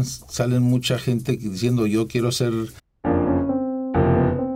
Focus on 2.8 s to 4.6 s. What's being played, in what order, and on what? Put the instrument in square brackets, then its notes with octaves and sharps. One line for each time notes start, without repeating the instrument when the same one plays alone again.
[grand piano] F#1 F2 C#3 F3 A#3 [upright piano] D4
[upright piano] C#4
C4
[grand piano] F#1 F2 C3 F3 [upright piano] A#3
[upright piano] B3
C4